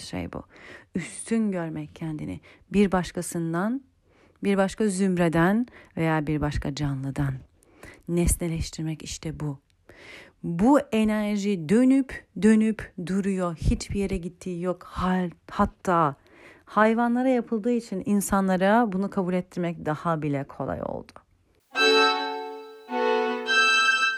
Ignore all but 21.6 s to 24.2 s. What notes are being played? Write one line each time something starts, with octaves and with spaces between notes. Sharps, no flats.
C#4 F#4 A4 E6 G6
B3 F#4 A4
E6 G6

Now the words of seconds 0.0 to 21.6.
şey bu. Üstün görmek kendini bir başkasından, bir başka zümreden veya bir başka canlıdan nesneleştirmek işte bu. Bu enerji dönüp dönüp duruyor. Hiçbir yere gittiği yok. Hatta hayvanlara yapıldığı için insanlara bunu kabul ettirmek daha bile kolay oldu.